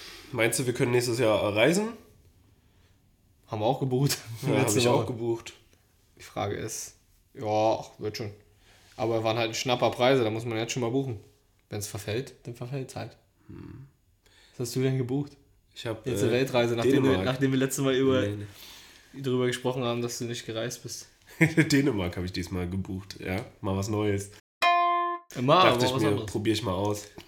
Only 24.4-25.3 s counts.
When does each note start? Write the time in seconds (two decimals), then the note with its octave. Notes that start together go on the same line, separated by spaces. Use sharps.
24.62 F4